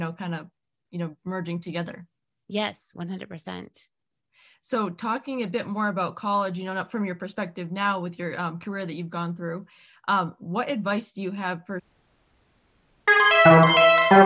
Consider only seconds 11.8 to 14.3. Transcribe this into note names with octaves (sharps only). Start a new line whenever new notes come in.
G#4
C6
E5
E3
C6
E5
C6
G3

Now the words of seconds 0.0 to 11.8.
know, kind of, you know, merging together. Yes, 100%. So, talking a bit more about college, you know, from your perspective now with your um, career that you've gone through, um, what advice do you have for